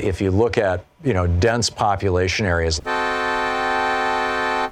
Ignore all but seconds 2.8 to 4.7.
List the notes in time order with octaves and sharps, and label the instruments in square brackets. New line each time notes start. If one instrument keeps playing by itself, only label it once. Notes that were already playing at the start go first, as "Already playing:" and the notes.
[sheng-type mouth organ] C4 F#4 A4 D#5 G5 A5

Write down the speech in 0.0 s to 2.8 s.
If you look at you know dense population areas